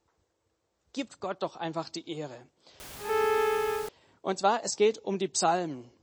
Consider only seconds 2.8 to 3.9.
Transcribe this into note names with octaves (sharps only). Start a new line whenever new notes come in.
G#4 A4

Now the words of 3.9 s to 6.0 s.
Und zwar, es geht um die Psalmen.